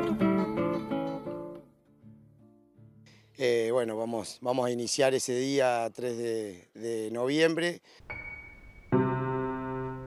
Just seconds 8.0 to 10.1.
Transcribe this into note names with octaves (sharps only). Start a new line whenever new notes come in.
C#7
C3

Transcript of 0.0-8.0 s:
Eh, bueno, vamos, vamos a iniciar ese día 3 de, noviembre